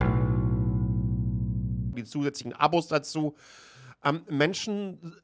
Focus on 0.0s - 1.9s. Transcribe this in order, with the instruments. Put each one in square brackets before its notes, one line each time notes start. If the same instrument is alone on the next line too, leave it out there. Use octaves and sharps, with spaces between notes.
[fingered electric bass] B1 A2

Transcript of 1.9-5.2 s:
die zusätzlichen Abos dazu, ähm, Menschen